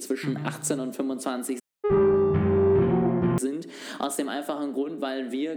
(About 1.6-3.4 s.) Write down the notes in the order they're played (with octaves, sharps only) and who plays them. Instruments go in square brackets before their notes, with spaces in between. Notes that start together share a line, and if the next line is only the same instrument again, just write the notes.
[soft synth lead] G#4
[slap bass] F#2 D#3 G#3 [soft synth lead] G4
[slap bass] F#2 D#3 G#3
[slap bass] C3 F3 A#3 [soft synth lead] F4
[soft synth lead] F#4
F4
[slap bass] C3 F3 A#3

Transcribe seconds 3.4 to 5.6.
sind. Aus dem einfachen Grund, weil wir,